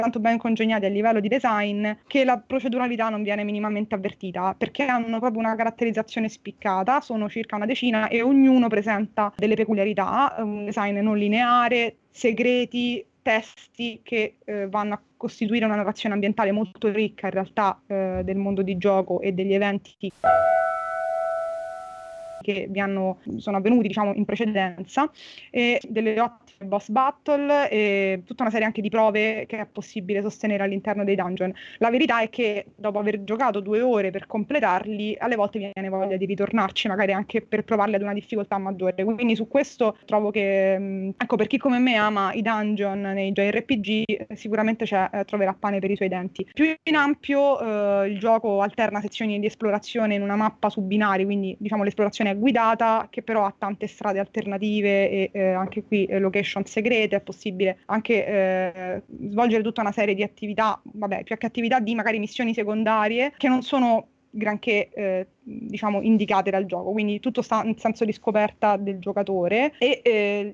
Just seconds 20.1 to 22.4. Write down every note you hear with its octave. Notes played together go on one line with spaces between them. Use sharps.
E5 F#5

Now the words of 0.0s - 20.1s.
tanto ben congegnati a livello di design che la proceduralità non viene minimamente avvertita, perché hanno proprio una caratterizzazione spiccata, sono circa una decina e ognuno presenta delle peculiarità, un design non lineare, segreti, testi che eh, vanno a costituire una narrazione ambientale molto ricca in realtà eh, del mondo di gioco e degli eventi